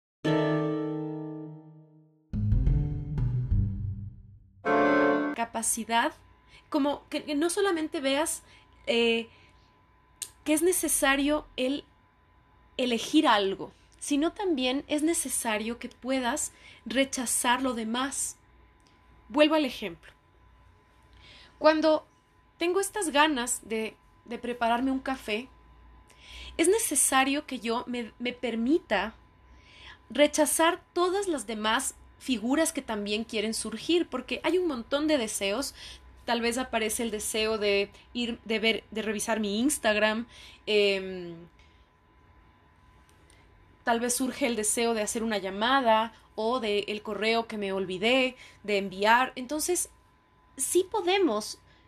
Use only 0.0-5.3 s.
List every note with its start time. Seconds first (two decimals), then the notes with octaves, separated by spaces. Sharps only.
0.25 D#3 A4 D5 E5
2.33 G#2
2.52 C3
2.66 D3
3.18 B2
3.51 G2
4.65 C#3 F#3 A3 D4 C5 C#5 F5